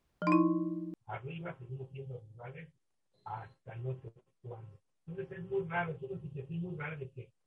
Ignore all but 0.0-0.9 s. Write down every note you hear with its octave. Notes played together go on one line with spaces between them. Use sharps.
F3
D#4
E4